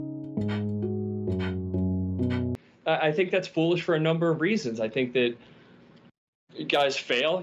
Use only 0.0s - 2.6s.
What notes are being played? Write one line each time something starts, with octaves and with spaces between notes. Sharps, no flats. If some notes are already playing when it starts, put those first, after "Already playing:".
Already playing: C#3 D#4
G#2
F#4
F#2
F#2
B2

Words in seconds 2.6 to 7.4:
I think that's foolish for a number of reasons. I think that guys fail.